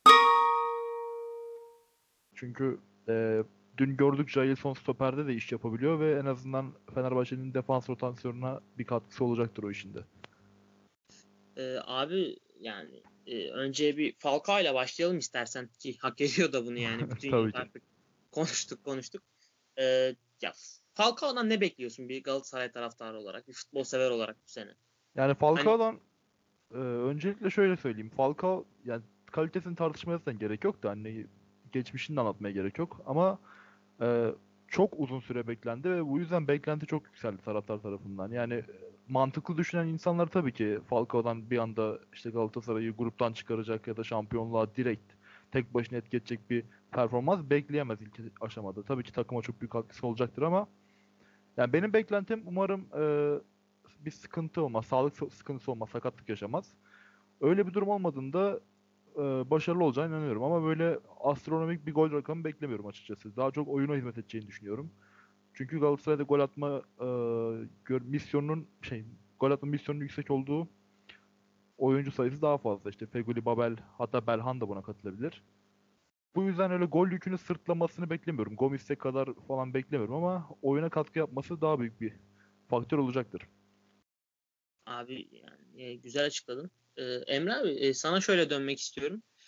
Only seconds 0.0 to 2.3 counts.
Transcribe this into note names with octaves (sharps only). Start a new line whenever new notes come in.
A#4 C#6 D#6